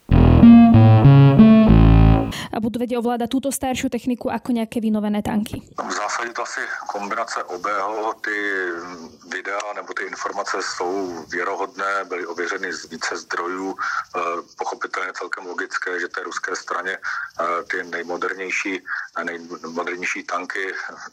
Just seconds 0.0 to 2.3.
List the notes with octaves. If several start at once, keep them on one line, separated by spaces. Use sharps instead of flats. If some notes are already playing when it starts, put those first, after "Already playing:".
E1
A#3
A2
C#3
A3
A1